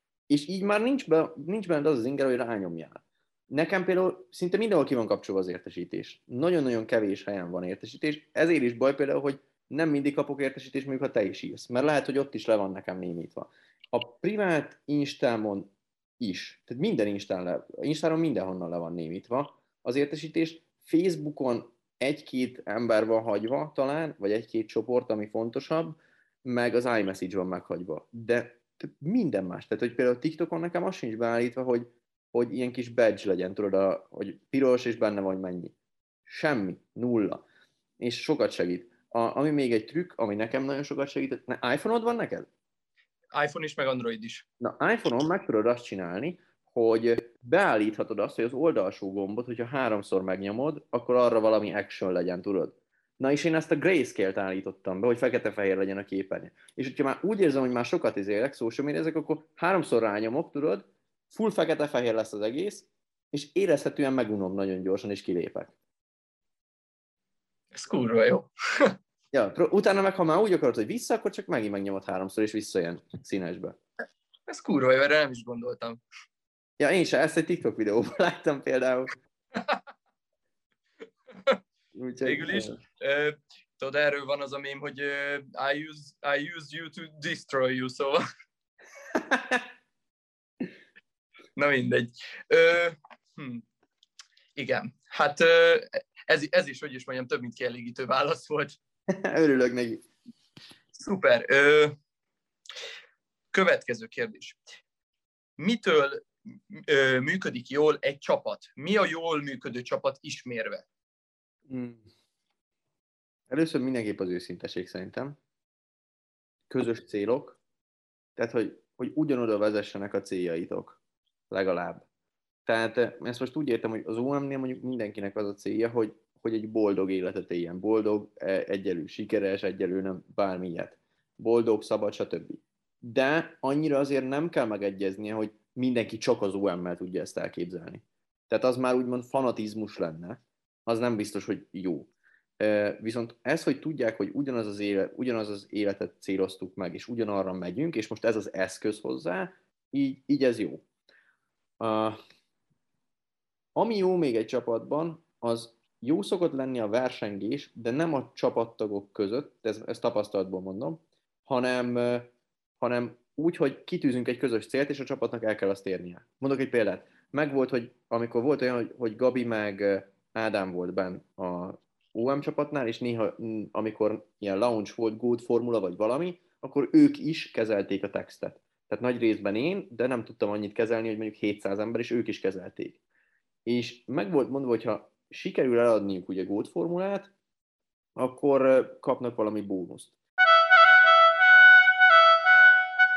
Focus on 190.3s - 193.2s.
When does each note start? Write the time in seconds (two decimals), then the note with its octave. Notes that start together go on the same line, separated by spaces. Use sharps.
190.38 F#5
190.45 E5
190.70 F#5
190.77 E5
190.85 F#5
191.05 E5
191.39 F#5
191.99 F#5
192.10 E5
192.45 F#5
192.98 F#5